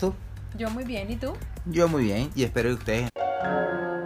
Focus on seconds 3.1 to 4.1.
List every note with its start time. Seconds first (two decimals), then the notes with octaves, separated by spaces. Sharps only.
3.16 C#5 F5 F#5
3.40 F2 D3 F#3 F6 G#6
3.63 F3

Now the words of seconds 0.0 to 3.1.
tú? Yo muy bien, ¿y tú? Yo muy bien y espero que ustedes